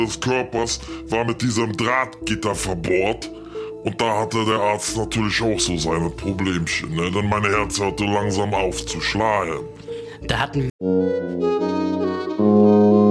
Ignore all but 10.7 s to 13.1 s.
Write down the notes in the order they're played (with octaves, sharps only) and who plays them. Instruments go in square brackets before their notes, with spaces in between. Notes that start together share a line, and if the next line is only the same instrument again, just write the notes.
[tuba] F#2 [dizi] A#4
[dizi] B4
[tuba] F2
[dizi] G#4
[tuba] F#2 [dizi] D#4
[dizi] G#4
F#4
D#4
[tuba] G#2 [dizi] F4
[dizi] D#4
F4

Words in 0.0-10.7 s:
des Körpers war mit diesem Drahtgitter verbohrt. Und da hatte der Arzt natürlich auch so seine Problemchen, ne? denn mein Herz hörte langsam auf zu schlagen. Da hatten